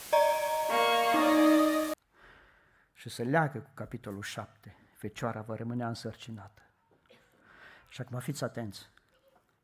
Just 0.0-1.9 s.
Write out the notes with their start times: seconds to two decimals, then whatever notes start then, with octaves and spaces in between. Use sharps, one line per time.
0.13 D5 D#5 A#5
0.69 A#3 C#6
1.14 D#4 D5 D#5